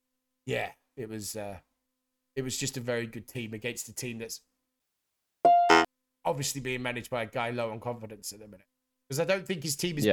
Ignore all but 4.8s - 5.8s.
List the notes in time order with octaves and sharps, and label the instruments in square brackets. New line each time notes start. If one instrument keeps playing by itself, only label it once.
[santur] F5
[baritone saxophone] E2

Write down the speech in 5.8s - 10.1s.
obviously being managed by a guy low on confidence at the minute. Because I don't think his team is yeah.